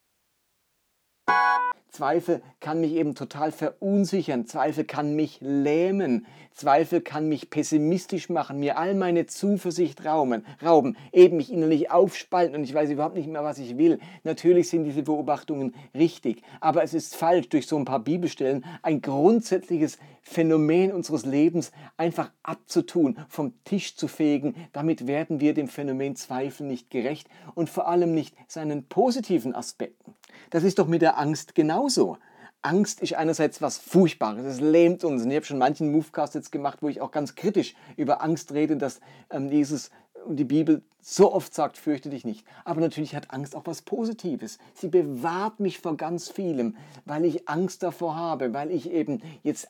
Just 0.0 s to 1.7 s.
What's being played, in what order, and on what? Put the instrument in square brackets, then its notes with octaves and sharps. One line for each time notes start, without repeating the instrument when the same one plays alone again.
[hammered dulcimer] B4 [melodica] F#5 G#5 C#6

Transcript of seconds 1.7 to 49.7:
Zweifel kann mich eben total verunsichern. Zweifel kann mich lähmen. Zweifel kann mich pessimistisch machen, mir all meine Zuversicht rauben, rauben, eben mich innerlich aufspalten und ich weiß überhaupt nicht mehr, was ich will. Natürlich sind diese Beobachtungen richtig, aber es ist falsch, durch so ein paar Bibelstellen ein grundsätzliches Phänomen unseres Lebens einfach abzutun, vom Tisch zu fegen. Damit werden wir dem Phänomen Zweifel nicht gerecht und vor allem nicht seinen positiven Aspekten. Das ist doch mit der Angst genauso. Angst ist einerseits was Furchtbares, es lähmt uns. Und ich habe schon manchen Movecast jetzt gemacht, wo ich auch ganz kritisch über Angst rede, dass ähm, Jesus und die Bibel so oft sagt, fürchte dich nicht. Aber natürlich hat Angst auch was Positives. Sie bewahrt mich vor ganz vielem, weil ich Angst davor habe, weil ich eben jetzt